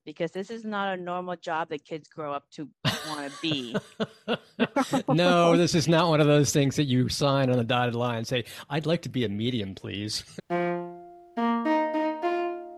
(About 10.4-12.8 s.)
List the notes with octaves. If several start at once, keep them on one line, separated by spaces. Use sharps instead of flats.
F3
A#3
D#4
D#4
F4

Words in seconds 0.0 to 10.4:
Because this is not a normal job that kids grow up to want to be. no, this is not one of those things that you sign on the dotted line and say, I'd like to be a medium, please.